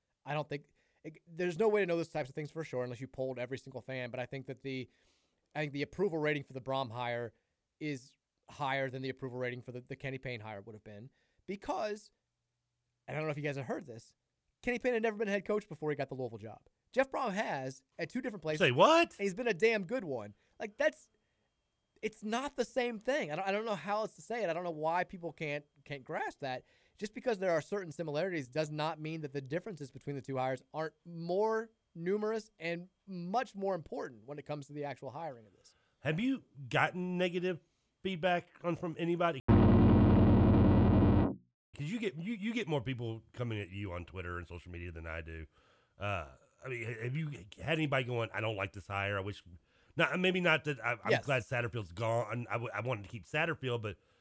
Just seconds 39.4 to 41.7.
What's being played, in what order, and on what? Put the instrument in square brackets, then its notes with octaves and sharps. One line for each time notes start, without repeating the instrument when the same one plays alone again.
[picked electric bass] F1 G2 A#2